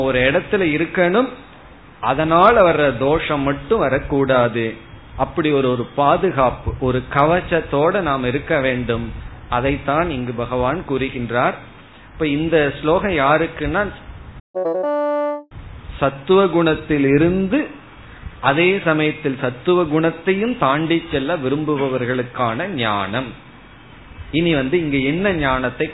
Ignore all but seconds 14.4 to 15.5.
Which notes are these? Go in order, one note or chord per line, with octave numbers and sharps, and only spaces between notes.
F#3
E3
F#3
D4